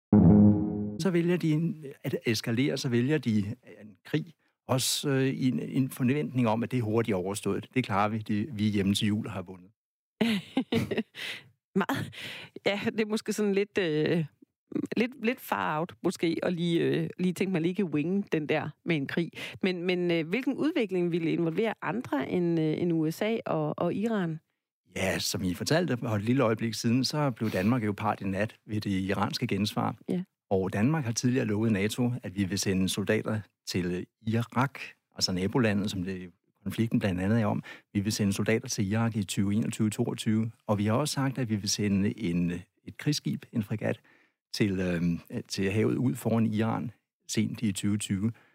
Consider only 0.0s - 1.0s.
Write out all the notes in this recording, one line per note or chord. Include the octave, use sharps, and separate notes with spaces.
G#2
F2
E2
G#2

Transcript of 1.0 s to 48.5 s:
Så vælger de en- at eskalere, så vælger de en krig, også øh, i en, en forventning om, at det er hurtigt overstået. Det klarer vi, det, vi hjemme til jul har vundet. meget. Ja, det er måske sådan lidt, øh, lidt, lidt far out, måske, at lige, øh, lige tænke, man kan winge den der med en krig. Men, men øh, hvilken udvikling ville involvere andre end, øh, end USA og, og Iran? Ja, som I fortalte for et lille øjeblik siden, så blev Danmark jo part i nat ved det iranske gensvar. Ja. Og Danmark har tidligere lovet NATO, at vi vil sende soldater til Irak, altså nabolandet, som det konflikten blandt andet er om. Vi vil sende soldater til Irak i 2021-2022, og vi har også sagt, at vi vil sende en, et krigsskib, en fregat, til, øhm, til havet ud foran Iran sent i 2020.